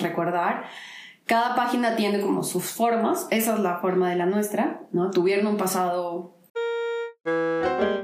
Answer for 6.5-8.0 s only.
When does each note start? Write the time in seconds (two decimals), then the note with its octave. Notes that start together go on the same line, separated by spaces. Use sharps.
6.56 A#4
7.26 E3
7.61 C4 F#4 C5
7.78 G3 G#3 A#3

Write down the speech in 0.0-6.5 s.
recordar. Cada página tiene como sus formas, esa es la forma de la nuestra, ¿no? Tuvieron un pasado